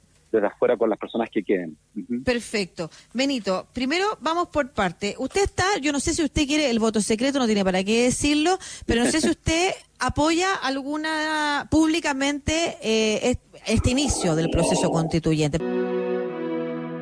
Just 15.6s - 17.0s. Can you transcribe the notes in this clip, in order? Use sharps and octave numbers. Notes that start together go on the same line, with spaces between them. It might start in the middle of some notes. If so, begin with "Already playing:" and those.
Already playing: F#3 B3 F#4
E3 B3 E4